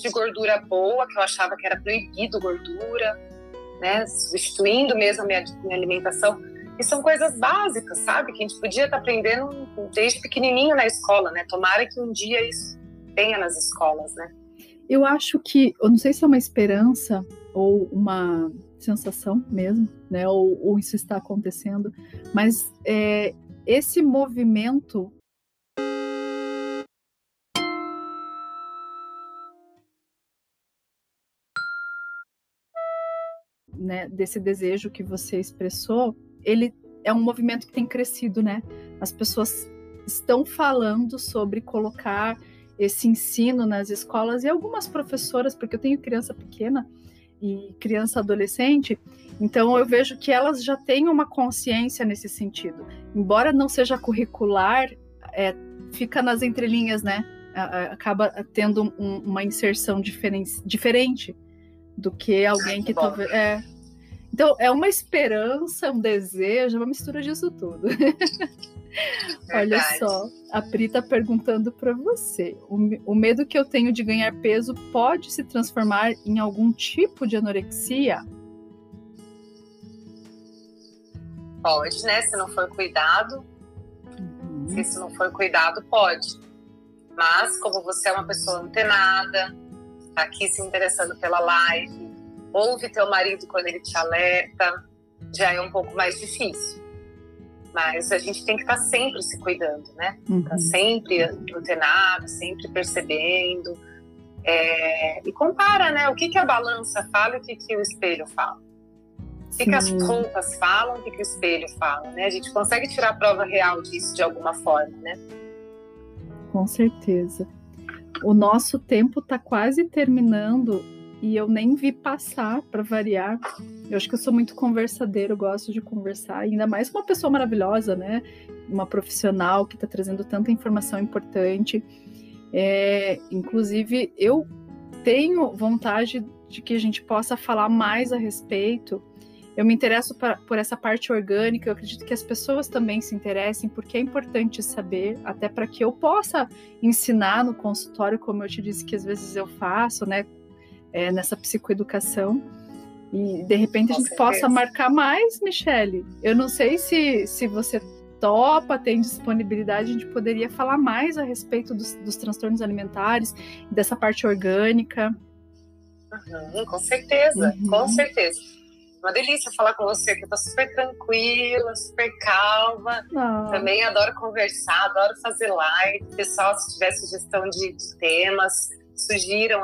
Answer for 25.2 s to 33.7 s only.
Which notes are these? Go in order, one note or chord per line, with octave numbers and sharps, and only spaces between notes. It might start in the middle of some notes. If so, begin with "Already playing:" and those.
C#4 G#4 C5
D#4 F4 C6 E6
F6
E5